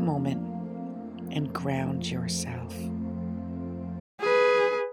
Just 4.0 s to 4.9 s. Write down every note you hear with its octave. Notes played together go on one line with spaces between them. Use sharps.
G#4 B4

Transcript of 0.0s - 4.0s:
a moment and ground yourself.